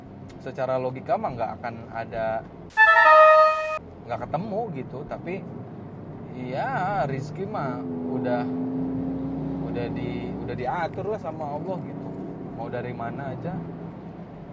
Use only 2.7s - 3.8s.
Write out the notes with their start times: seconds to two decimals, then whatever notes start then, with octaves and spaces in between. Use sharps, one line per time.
2.78 A5
2.87 E5
2.96 A#5
3.05 D#5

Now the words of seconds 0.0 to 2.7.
secara logika mah nggak akan ada